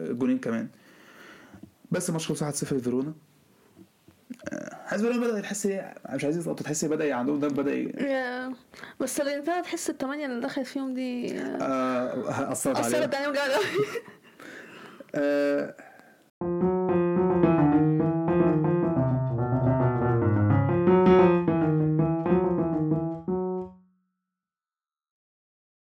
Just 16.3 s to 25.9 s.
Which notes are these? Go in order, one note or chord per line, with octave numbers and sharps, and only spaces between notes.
F3
F#3
F3
F#3
F3
E3
D3
D#3
E3
F3
E3
D#3
F3
E3
C3
C3
A#2
B2
C3
B2
C3
B2
A#2
B2
A#2
G#2
G#2
C#3
F3
F#3
F#3
F3
E3
D#3
D#3
E3
F3
F#3
F3
E3
D#3
E3
F#3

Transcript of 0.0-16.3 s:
جونين كمان. بس الماتش خلص 1-0 لفيرونا. آه، حاسس فيرونا بدأ يحس إيه؟ مش عايز يسقط. تحس بدأ عندهم؟ ده بدأ ي- يا- بس سالرنيتانا تحس الثمانية اللي دخلت فيهم دي آه، آه، أثرت عليهم. أثرت عليهم جامد أوي. آه،